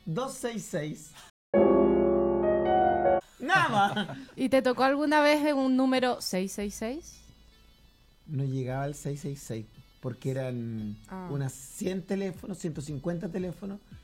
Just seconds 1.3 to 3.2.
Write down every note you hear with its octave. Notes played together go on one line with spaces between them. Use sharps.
C2 C3 F3 G#3 C#5
D#5
F#5
F5
F#5
C#5